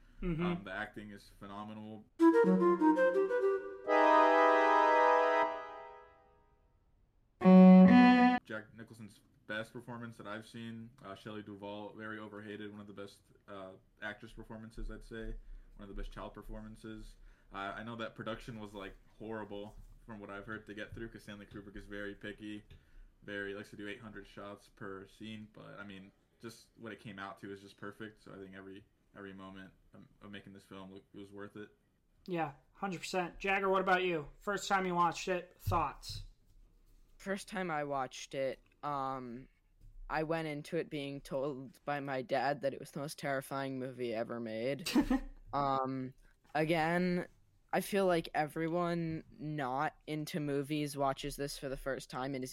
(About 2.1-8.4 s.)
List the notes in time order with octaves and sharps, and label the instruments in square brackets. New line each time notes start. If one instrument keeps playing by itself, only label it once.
[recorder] E4
A#4
F#3
F4
D#4
C5
G4
B4
G4
[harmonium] D#4 G4 G#4 B4 D#5 E5
[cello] F#3
B3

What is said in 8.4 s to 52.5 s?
Jack Nicholson's best performance that I've seen. Uh, Shelley Duvall, very overhated, one of the best uh, actress performances, I'd say. One of the best child performances. Uh, I know that production was like horrible from what I've heard to get through because Stanley Kubrick is very picky, very likes to do 800 shots per scene. But I mean, just what it came out to is just perfect. So I think every every moment of, of making this film look, it was worth it. Yeah. Hundred percent. Jagger, what about you? First time you watched it, thoughts? First time I watched it, um, I went into it being told by my dad that it was the most terrifying movie ever made. um, again, I feel like everyone not into movies watches this for the first time and is